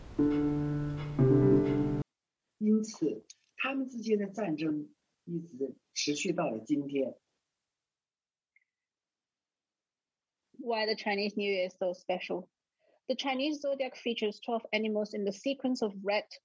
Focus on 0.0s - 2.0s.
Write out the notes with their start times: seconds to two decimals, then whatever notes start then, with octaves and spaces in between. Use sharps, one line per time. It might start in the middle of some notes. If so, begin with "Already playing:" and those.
0.19 D3
1.19 C3
1.30 D3
1.41 G3
1.52 D3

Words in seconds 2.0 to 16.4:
因此他们之间的战争一直持续到了今天。Why the Chinese New Year is so special? The Chinese zodiac features 12 animals in the sequence of rat,